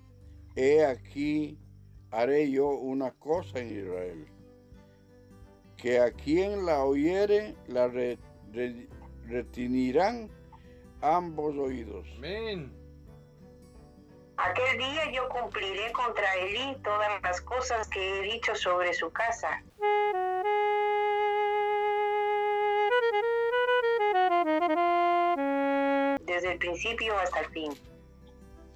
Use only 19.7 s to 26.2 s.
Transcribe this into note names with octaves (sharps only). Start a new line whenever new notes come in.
G#4
F#4
G#4
B4
A#4
G#4
A#4
B4
B4
A#4
G#4
F#4
F4
D#4
F4
D#4
F4
C#4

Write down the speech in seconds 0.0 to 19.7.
He aquí haré yo una cosa en Israel, que a quien la oyere la re- re- retinirán ambos oídos. Amén. Aquel día yo cumpliré contra Elí todas las cosas que he dicho sobre su casa,